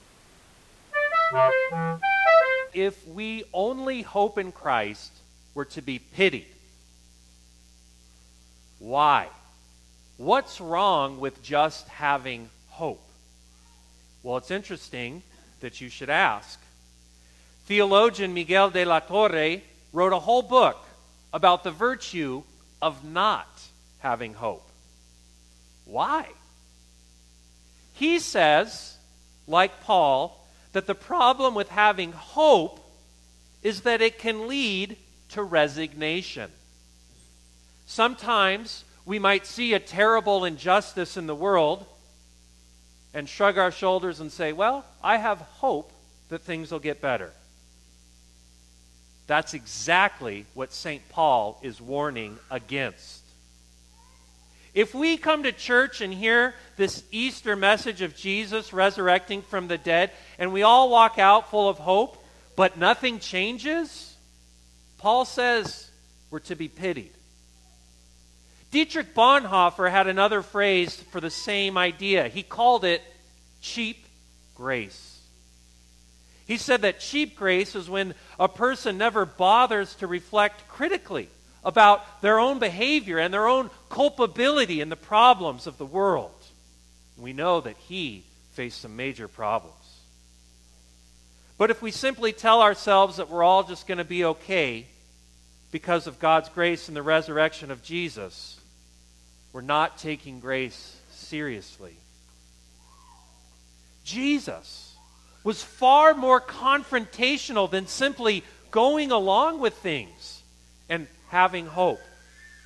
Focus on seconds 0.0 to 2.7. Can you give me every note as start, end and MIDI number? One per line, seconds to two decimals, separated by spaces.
0.94 1.06 74
1.12 1.27 76
1.33 1.47 48
1.49 1.65 72
1.71 1.90 52
2.02 2.24 79
2.26 2.37 76
2.41 2.59 72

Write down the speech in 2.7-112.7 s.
if we only hope in Christ, we're to be pitied. Why? What's wrong with just having hope? Well, it's interesting that you should ask. Theologian Miguel de la Torre wrote a whole book about the virtue of not having hope. Why? He says, like Paul, that the problem with having hope is that it can lead to resignation. Sometimes we might see a terrible injustice in the world and shrug our shoulders and say, Well, I have hope that things will get better. That's exactly what St. Paul is warning against. If we come to church and hear this Easter message of Jesus resurrecting from the dead, and we all walk out full of hope, but nothing changes, Paul says we're to be pitied. Dietrich Bonhoeffer had another phrase for the same idea. He called it cheap grace. He said that cheap grace is when a person never bothers to reflect critically about their own behavior and their own culpability in the problems of the world. We know that he faced some major problems. But if we simply tell ourselves that we're all just going to be okay because of God's grace and the resurrection of Jesus, we're not taking grace seriously. Jesus was far more confrontational than simply going along with things and having hope.